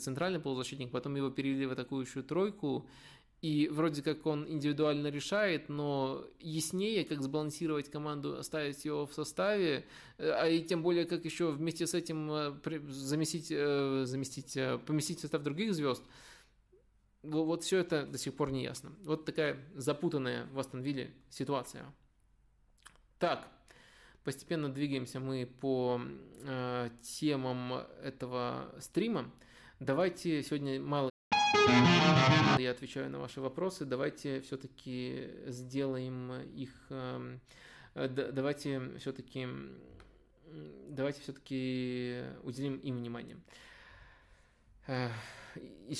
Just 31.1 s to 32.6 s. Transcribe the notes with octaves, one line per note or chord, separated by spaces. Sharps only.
G#5
G#4
B2
F3
D#3
C3
D#3
C#2